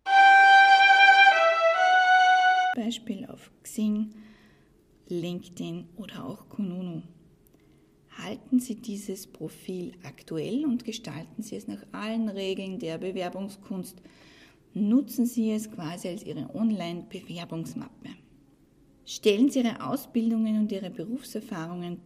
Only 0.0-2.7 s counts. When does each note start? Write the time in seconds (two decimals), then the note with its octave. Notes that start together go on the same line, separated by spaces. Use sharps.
0.09 G5
1.34 E5
1.76 F#5